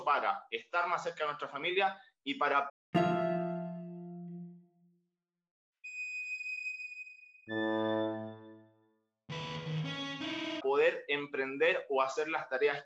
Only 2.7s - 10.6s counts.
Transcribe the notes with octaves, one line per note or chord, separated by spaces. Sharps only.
F3 F4 E5
D#7
A2 A6
D#2 B4
D#2
C#4
D#4 E4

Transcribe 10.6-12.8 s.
poder emprender o hacer las tareas